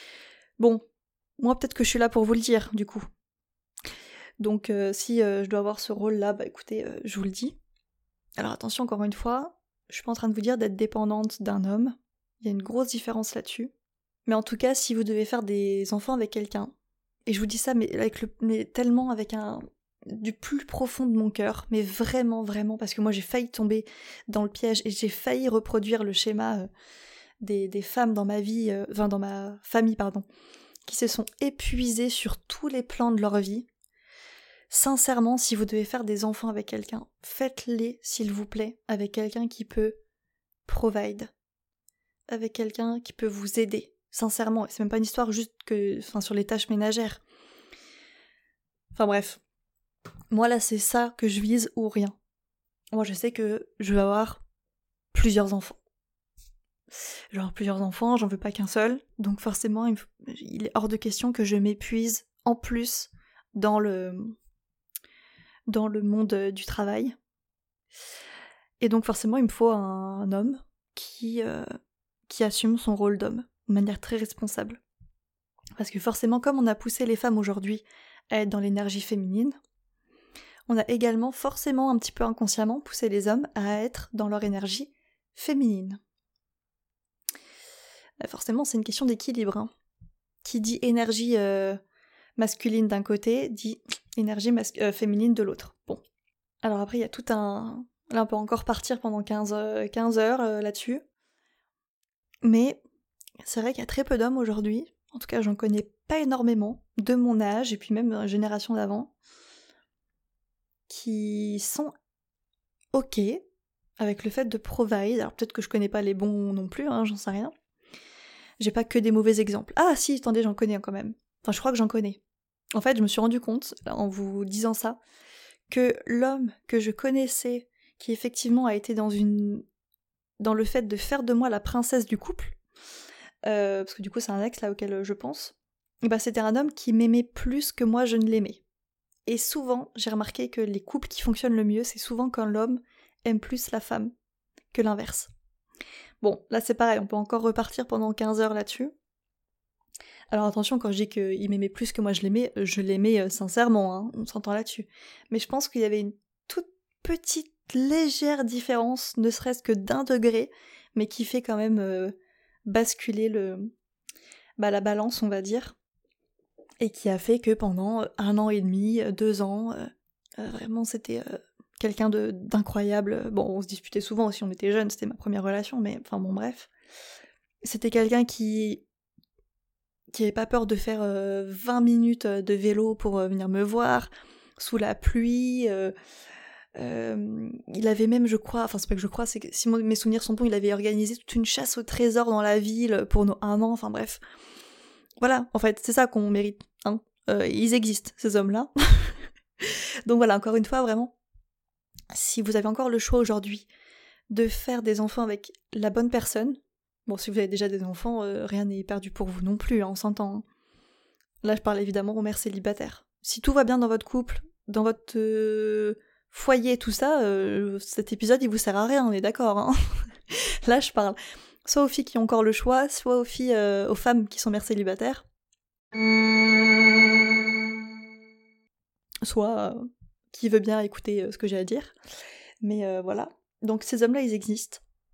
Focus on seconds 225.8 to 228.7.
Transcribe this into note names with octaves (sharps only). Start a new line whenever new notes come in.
A3 C#7